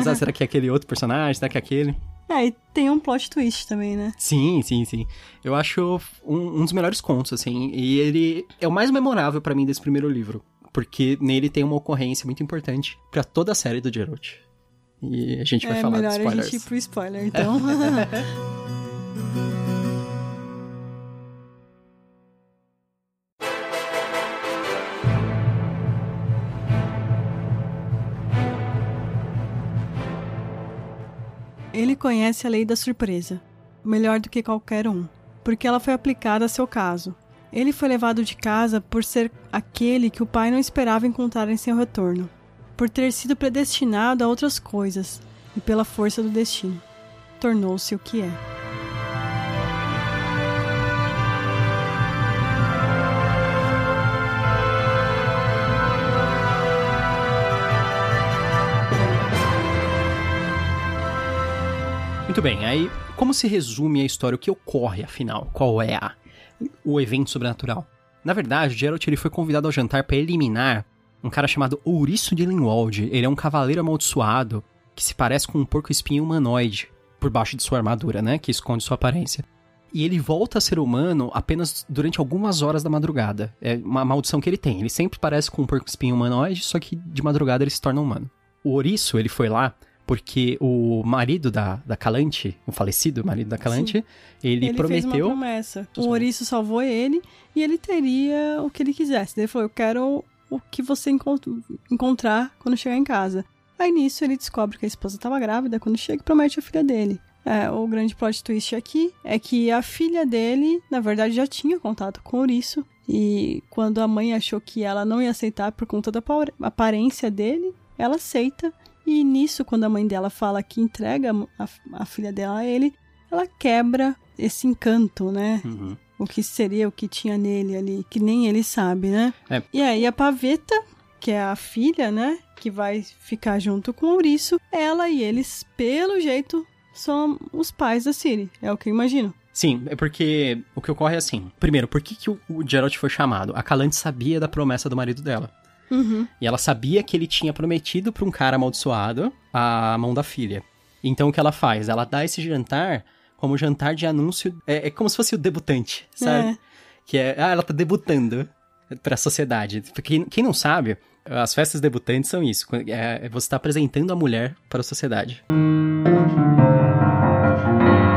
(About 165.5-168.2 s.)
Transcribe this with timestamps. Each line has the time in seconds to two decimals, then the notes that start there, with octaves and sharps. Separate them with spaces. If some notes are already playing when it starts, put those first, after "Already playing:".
Already playing: D#3
166.05 F3
166.16 D#3
166.37 D3
166.58 C3
166.79 G#2
167.01 G2
167.22 F2
167.43 G2
167.65 A#2
167.80 F2
167.86 G2